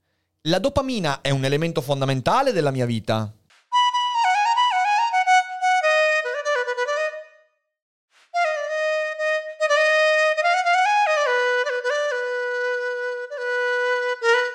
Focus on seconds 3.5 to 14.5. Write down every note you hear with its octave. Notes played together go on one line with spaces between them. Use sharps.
B5
B5
A#5
F#5
G#5
A#5
B5
F#5
G#5
A#5
F#5
F#5
F#5
D#5
B4
D5
D5
B4
B4
B4
D5
D#5
F5
D#5
D5
D#5
D#5
D#5
D5
D#5
D#5
F5
F#5
F5
F#5
G#5
D#5
D5
B4
D5
B4
B4
D5
B4
D5
B4
A#4
B4